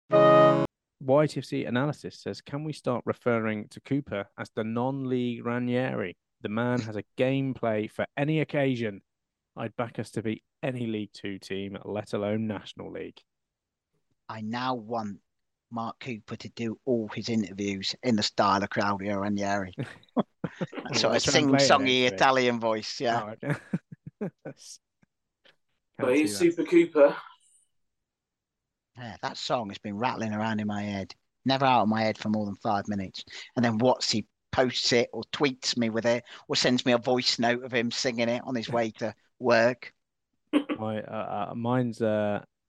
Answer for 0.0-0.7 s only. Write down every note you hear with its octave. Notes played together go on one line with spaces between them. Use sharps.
C#3 E3 G#3 C#4 D#5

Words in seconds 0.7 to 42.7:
YTFC analysis says, can we start referring to Cooper as the non-league Ranieri? The man has a gameplay for any occasion. I'd back us to beat any League Two team, let alone National League. I now want Mark Cooper to do all his interviews in the style of Claudio Ranieri. sort of sing-songy Italian voice, yeah. Oh, okay. but he's Super Cooper. Yeah, that song has been rattling around in my head. Never out of my head for more than five minutes. And then what's he posts it or tweets me with it or sends me a voice note of him singing it on his way to work. My uh, uh, mine's uh,